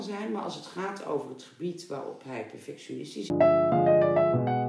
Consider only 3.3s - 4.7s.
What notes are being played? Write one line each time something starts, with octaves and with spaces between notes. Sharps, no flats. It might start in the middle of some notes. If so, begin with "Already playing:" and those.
Already playing: G2 D3 F3 G#3
E5
G2 D3 F3 G#3 F5
D#5
D5
E5
B2 G#3
F#5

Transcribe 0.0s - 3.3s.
zijn. Maar als het gaat over het gebied waarop hij perfectionistisch